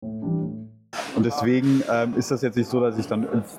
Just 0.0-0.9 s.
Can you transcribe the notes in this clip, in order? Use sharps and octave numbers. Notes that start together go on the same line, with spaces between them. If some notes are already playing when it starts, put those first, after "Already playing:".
A2
E3 G3 D4
A2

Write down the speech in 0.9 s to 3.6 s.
Und deswegen ähm, ist das jetzt nicht so, dass ich dann,